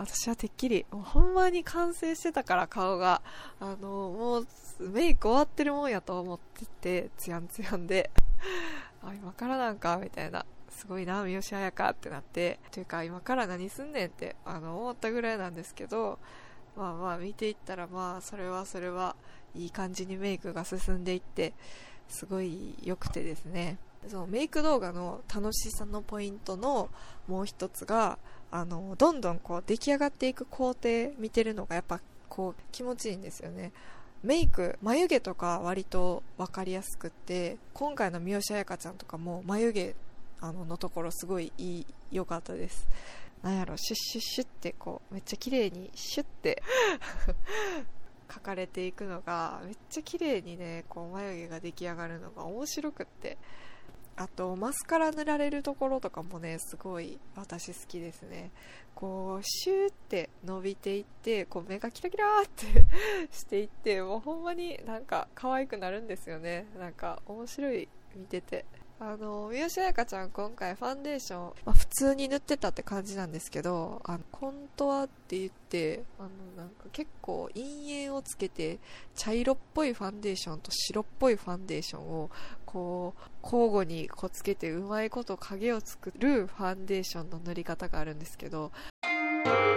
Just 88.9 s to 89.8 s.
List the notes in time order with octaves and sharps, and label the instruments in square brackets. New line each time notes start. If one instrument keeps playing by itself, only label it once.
[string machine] D#4 [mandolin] F4 F5
[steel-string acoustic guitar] G2 C4 [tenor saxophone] A#3 [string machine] G#4 D6 F#6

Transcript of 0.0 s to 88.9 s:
私はてっきり、もうほんまに完成してたから顔が。あの、もうメイク終わってるもんやと思ってて、ツヤンツヤンで。あ、今からなんかみたいな。すごいな、三好彩香ってなって。というか、今から何すんねんって、あの、思ったぐらいなんですけど、まあまあ見ていったら、まあ、それはそれは、いい感じにメイクが進んでいって、すごい良くてですね。そのメイク動画の楽しさのポイントのもう一つが、あの、どんどんこう出来上がっていく工程見てるのがやっぱこう気持ちいいんですよね。メイク、眉毛とか割と分かりやすくって、今回の三好彩香ちゃんとかも眉毛あののところすごいいい、良かったです。なんやろ、シュッシュッシュってこう、めっちゃ綺麗にシュッて描かれていくのが、めっちゃ綺麗にね、こう眉毛が出来上がるのが面白くって、あと、マスカラ塗られるところとかもね、すごい私好きですね。こう、シューって伸びていって、こう目がキラキラーってしていって、もうほんまになんか可愛くなるんですよね。なんか面白い、見てて。あの、三好彩香ちゃん今回ファンデーション、まあ、普通に塗ってたって感じなんですけど、あの、コントアって言って、あの、なんか結構陰影をつけて、茶色っぽいファンデーションと白っぽいファンデーションを、こう、交互にこうつけてうまいこと影を作るファンデーションの塗り方があるんですけど、